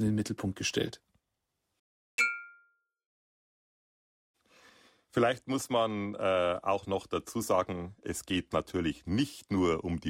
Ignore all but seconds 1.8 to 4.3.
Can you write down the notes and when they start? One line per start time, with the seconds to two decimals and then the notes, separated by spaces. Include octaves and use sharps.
2.18 F6 C#7 D7 E7